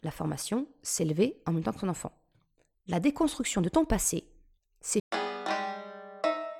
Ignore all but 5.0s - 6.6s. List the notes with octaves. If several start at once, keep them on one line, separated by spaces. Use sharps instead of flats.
G3 B3 G#4
G3 G#3 G4
D#4 E5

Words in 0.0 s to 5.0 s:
la formation S'élever en même temps que ton enfant. La déconstruction de ton passé, c'est